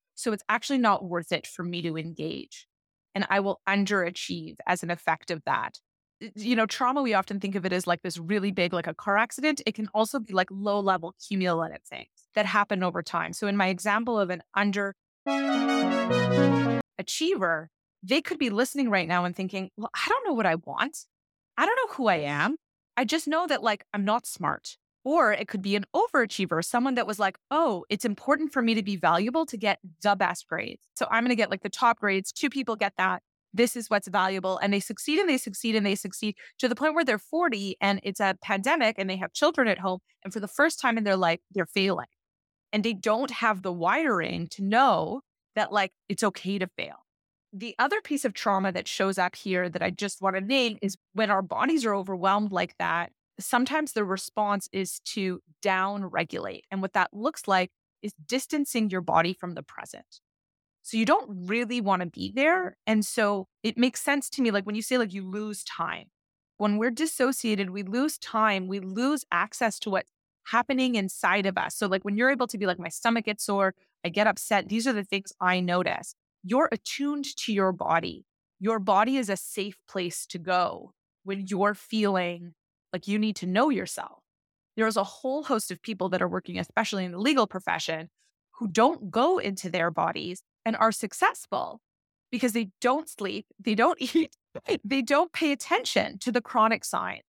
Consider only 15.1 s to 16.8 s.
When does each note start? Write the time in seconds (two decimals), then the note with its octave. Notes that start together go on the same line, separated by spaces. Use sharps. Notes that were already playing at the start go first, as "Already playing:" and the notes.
15.26 C#4 E5 G#5
15.43 E5
15.47 D#5 F#5
15.54 A#3
15.68 D#5 F#5
15.82 F#3
15.88 C#5 E5
16.09 B2 B4 D#5
16.30 B4 D#5
16.37 C#4
16.50 A#4 C#5
16.65 A#3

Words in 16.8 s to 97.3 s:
achiever, they could be listening right now and thinking, well, I don't know what I want. I don't know who I am. I just know that like I'm not smart. Or it could be an overachiever, someone that was like, oh, it's important for me to be valuable to get the best grades. So I'm going to get like the top grades. Two people get that. This is what's valuable. And they succeed and they succeed and they succeed to the point where they're 40 and it's a pandemic and they have children at home. And for the first time in their life, they're failing. And they don't have the wiring to know that like it's okay to fail the other piece of trauma that shows up here that I just want to name is when our bodies are overwhelmed like that, sometimes the response is to down regulate. And what that looks like is distancing your body from the present. So you don't really want to be there. And so it makes sense to me, like when you say, like, you lose time. When we're dissociated, we lose time, we lose access to what's happening inside of us. So, like, when you're able to be like, my stomach gets sore, I get upset, these are the things I notice you're attuned to your body. Your body is a safe place to go when you're feeling like you need to know yourself. There's a whole host of people that are working, especially in the legal profession, who don't go into their bodies and are successful because they don't sleep, they don't eat, they don't pay attention to the chronic sign.